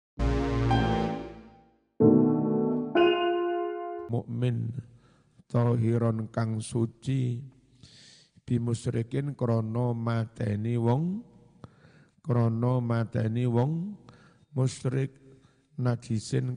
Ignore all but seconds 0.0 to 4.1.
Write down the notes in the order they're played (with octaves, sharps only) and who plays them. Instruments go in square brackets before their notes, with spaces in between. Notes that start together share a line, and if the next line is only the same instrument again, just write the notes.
[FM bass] A#1 [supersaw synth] A#2 [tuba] C#3
[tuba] A1 [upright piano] G5
[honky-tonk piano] B2 D3 D#3 A3
F4 G#4 F#6 D#7 F7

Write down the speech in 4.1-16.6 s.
mukmin tahiron kang suci bimusrikin krono mateni wong krono mateni wong musyrik najisin